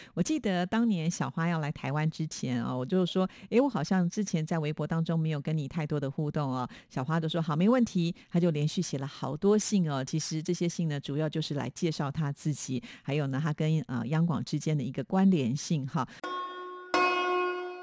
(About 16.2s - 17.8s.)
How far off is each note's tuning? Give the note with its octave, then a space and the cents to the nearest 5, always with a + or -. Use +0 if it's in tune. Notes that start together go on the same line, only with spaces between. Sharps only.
F#4 -35
F#4 -45